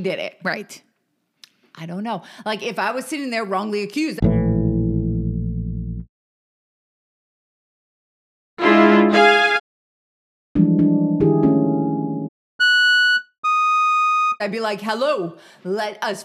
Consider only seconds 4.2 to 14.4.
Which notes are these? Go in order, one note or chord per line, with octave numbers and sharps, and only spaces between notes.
A#1 A2 E3
G#3 D4 E4 F4
G#4 F5 G#5
E3 F3 G3 G#3 D4
D4
D#3 E4 G4 G#4
A3 C#4 F4
F#6
D#6